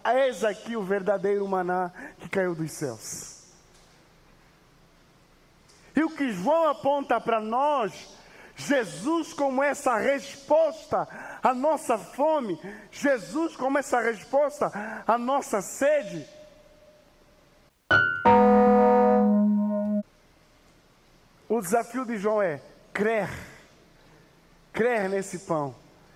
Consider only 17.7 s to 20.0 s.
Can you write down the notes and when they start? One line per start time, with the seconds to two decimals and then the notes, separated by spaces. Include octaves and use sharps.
17.91 F6 F#6
18.26 G#3 B3 A#5
18.67 G#3